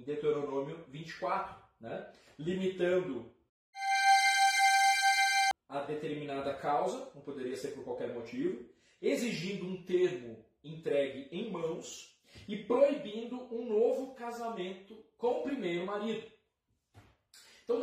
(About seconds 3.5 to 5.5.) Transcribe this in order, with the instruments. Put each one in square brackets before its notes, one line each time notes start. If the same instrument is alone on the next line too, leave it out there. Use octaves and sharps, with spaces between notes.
[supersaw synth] G5 C7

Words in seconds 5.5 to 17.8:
a determinada causa, não poderia ser por qualquer motivo, exigindo um termo entregue em mãos e proibindo um novo casamento com o primeiro marido. Então,